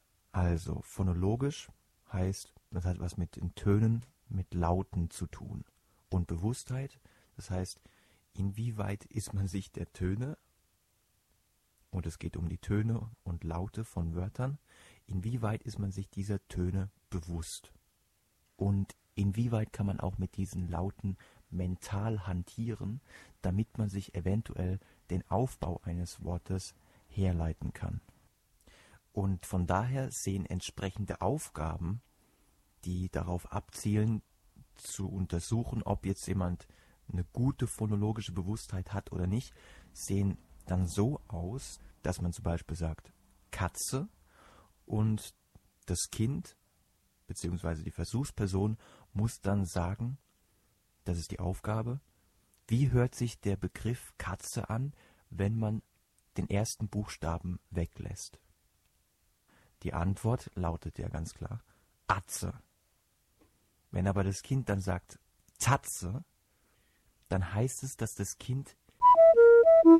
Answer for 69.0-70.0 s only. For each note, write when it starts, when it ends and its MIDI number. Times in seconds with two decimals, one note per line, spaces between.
69.02 69.16 83
69.16 69.34 76
69.36 69.64 70
69.65 69.81 76
69.84 69.94 64